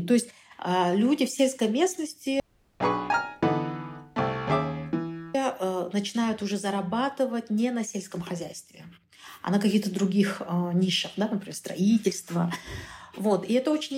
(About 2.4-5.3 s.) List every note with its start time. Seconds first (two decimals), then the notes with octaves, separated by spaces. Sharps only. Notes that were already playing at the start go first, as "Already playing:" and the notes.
2.80 B1 D4 G#4 B4 C#6
3.10 G#5 A#5 F6
3.42 D3 E3 B3 D#4 A4 B4
4.16 C2 A3
4.47 D#2 C#4 G#4 E5 D6
4.93 E3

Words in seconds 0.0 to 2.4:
То есть а, люди в сельской местности